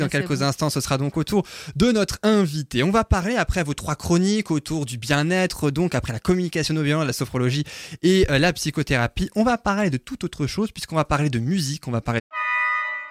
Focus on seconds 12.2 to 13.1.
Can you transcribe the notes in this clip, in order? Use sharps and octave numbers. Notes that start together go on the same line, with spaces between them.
D4 D#5 B5 D#6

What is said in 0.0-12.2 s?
Dans quelques instants, ce sera donc autour de notre invité. On va parler après vos trois chroniques autour du bien-être, donc après la communication non violente, la sophrologie et euh, la psychothérapie. On va parler de toute autre chose puisqu'on va parler de musique, on va parler